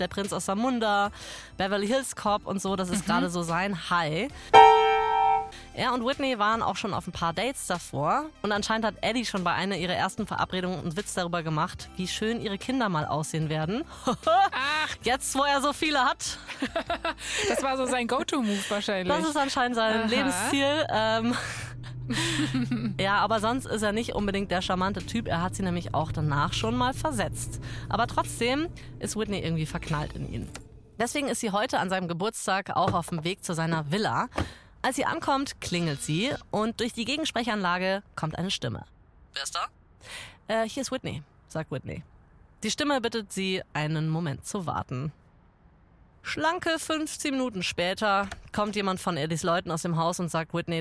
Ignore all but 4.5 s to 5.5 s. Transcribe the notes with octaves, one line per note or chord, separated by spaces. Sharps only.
A4 G5 A#5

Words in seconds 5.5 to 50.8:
Er und Whitney waren auch schon auf ein paar Dates davor und anscheinend hat Eddie schon bei einer ihrer ersten Verabredungen einen Witz darüber gemacht, wie schön ihre Kinder mal aussehen werden. Ach. Jetzt, wo er so viele hat. das war so sein Go-To-Move wahrscheinlich. Das ist anscheinend sein Aha. Lebensziel. Ähm, ja, aber sonst ist er nicht unbedingt der charmante Typ. Er hat sie nämlich auch danach schon mal versetzt. Aber trotzdem ist Whitney irgendwie verknallt in ihn. Deswegen ist sie heute an seinem Geburtstag auch auf dem Weg zu seiner Villa. Als sie ankommt, klingelt sie und durch die Gegensprechanlage kommt eine Stimme. Wer ist da? Äh, hier ist Whitney, sagt Whitney. Die Stimme bittet sie, einen Moment zu warten. Schlanke 15 Minuten später kommt jemand von Eddies Leuten aus dem Haus und sagt Whitney,